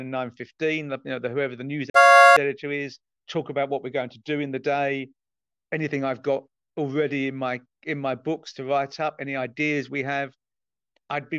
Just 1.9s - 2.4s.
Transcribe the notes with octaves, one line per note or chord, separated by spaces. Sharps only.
C#5 F5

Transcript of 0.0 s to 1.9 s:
and nine fifteen. You know, the, whoever the news